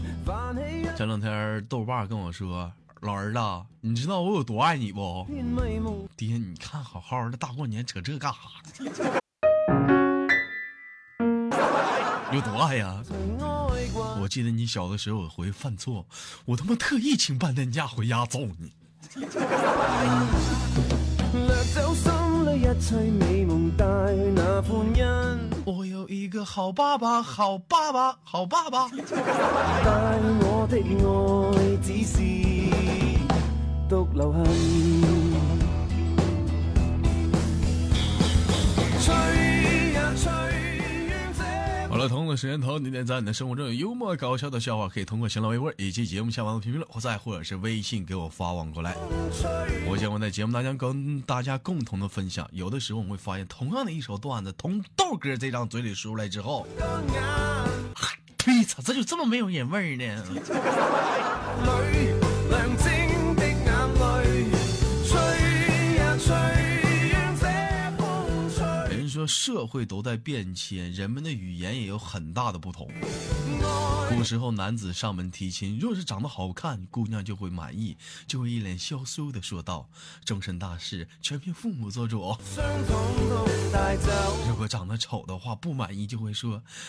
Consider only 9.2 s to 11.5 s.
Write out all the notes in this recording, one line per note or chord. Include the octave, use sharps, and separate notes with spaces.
D#5
A#1 C#3
C#4 F#4
A6 B6
A#3